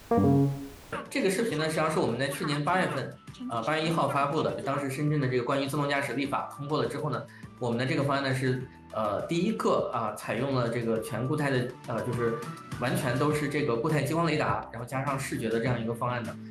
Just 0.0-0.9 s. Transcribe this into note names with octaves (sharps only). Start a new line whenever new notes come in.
A#3
G2
C#3